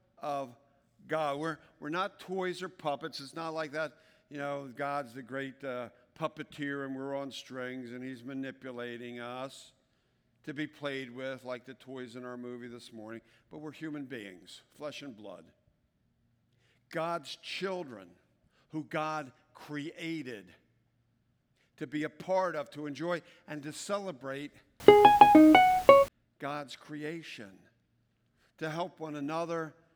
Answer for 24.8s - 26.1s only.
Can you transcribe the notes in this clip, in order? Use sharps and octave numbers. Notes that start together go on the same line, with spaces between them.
G#4
G#5
G#5
D#4
F#5
C#5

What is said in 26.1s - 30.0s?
God's creation to help one another,